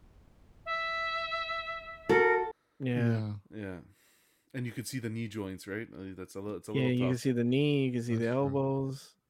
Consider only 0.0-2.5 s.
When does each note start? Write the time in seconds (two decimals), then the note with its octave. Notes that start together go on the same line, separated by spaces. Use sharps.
0.65 E5
2.09 F#4 A4 A#4